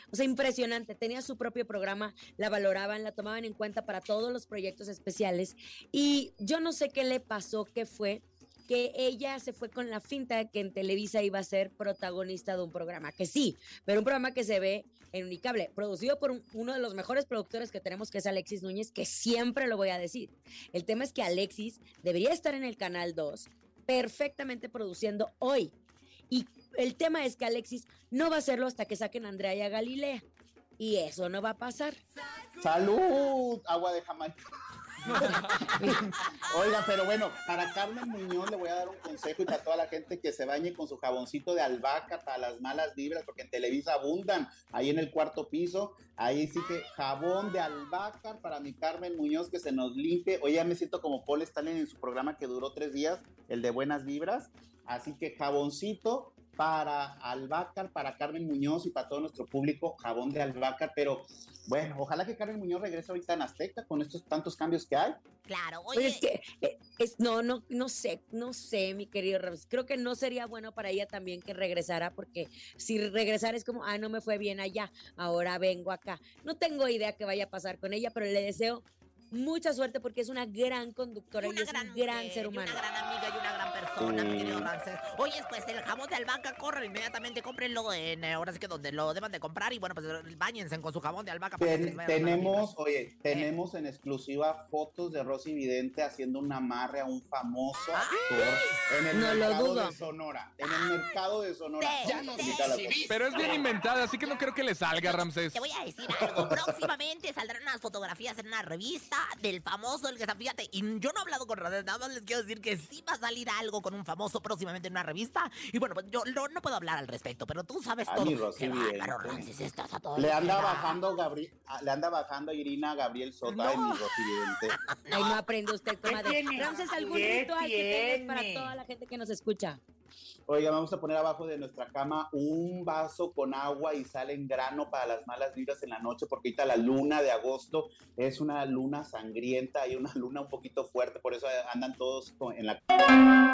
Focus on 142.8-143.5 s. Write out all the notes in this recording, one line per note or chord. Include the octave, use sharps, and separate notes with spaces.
F#4
C#5
C4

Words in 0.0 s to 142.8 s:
O sea, impresionante. Tenía su propio programa, la valoraban, la tomaban en cuenta para todos los proyectos especiales. Y yo no sé qué le pasó, qué fue, que ella se fue con la finta que en Televisa iba a ser protagonista de un programa. Que sí, pero un programa que se ve en Unicable, producido por un- uno de los mejores productores que tenemos, que es Alexis Núñez, que siempre lo voy a decir. El tema es que Alexis debería estar en el Canal 2 perfectamente produciendo hoy. Y el tema es que Alexis no va a hacerlo hasta que saquen a Andrea y a Galilea. Y eso no va a pasar. ¡Salud! Agua de Jamaica. Oiga, pero bueno, para Carmen Muñoz le voy a dar un consejo y para toda la gente que se bañe con su jaboncito de albahaca para las malas vibras, porque en Televisa abundan ahí en el cuarto piso. Ahí sí que jabón de albahaca para mi Carmen Muñoz que se nos limpie. Oye, ya me siento como Paul Stanley en su programa que duró tres días, el de Buenas Vibras. Así que jaboncito para Albácar, para Carmen Muñoz y para todo nuestro público, jabón de Albácar, pero bueno, ojalá que Carmen Muñoz regrese ahorita en Azteca con estos tantos cambios que hay. Claro, Pues oye. es que, eh, es, no, no, no sé, no sé, mi querido Rams. Creo que no sería bueno para ella también que regresara, porque si regresara es como, ah, no me fue bien allá, ahora vengo acá. No tengo idea qué vaya a pasar con ella, pero le deseo mucha suerte porque es una gran conductora y una es gran un gran mujer, ser y humano. Una gran amiga y una gran mi querido Ramses. Oye, pues el jamón de albahaca, corre inmediatamente, cómprenlo en eh, ahora sí que donde lo deban de comprar y bueno, pues bañense con su jamón de albahaca. para que tenemos, oye, tenemos en exclusiva fotos de Rosy Vidente haciendo un amarre a un famoso actor en el No lo mercado dudo. de Sonora. En el mercado de Sonora. Te- Ya nos te- invita a la foto. Pero es bien inventada, así que no creo que le salga, Ramsés. Te voy a decir algo. Próximamente saldrán unas fotografías en una revista del famoso, el que está, fíjate, y yo no he hablado con Ramses, nada más les quiero decir que sí va a salir algo con un famoso próximamente en una revista. Y bueno, pues yo no, no puedo hablar al respecto, pero tú sabes todo. mi Rosy Qué bárbaro, Vidente. Ramses, estás a todo. Le anda bajando Gabri- ah, le anda bajando Irina a Gabriel Soto ay, No. mi Rosy. Ay, no aprende usted, comadre. tiene? Ramses, algún ¿Qué ritual que tengas para toda la gente que nos escucha. Oiga, vamos a poner abajo de nuestra cama un vaso con agua y sal en grano para las malas vibras en la noche, porque ahorita la luna de agosto es una luna sangrienta y una luna un poquito fuerte, por eso andan todos en la